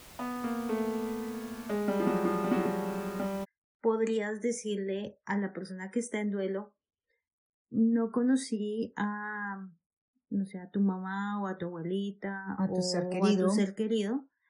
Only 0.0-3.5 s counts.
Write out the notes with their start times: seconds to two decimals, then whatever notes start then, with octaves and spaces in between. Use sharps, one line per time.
0.19 B3
0.44 A#3
0.69 A3
1.69 G#3
1.88 G3
2.00 F3
2.07 F#3
2.25 F3
2.44 G3
2.51 F#3
2.59 F3
2.65 F#3
3.19 G3